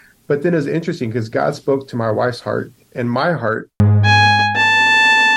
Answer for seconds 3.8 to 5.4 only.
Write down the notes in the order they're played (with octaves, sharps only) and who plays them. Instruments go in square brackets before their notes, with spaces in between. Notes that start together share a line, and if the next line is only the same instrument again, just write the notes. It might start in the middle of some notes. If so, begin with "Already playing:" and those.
Already playing: [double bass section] G#2 G#3
[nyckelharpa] G#5
A5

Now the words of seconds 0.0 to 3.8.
But then it was interesting because God spoke to my wife's heart and my heart